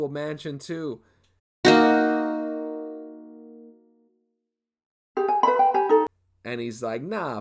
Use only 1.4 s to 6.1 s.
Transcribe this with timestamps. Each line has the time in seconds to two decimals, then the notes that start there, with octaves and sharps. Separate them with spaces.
1.65 A#3 D#4 F#4
5.17 G4 G#4
5.28 G#5
5.43 B4 E5 B5
5.59 G5
5.74 G4 G#5
5.89 D#4 A4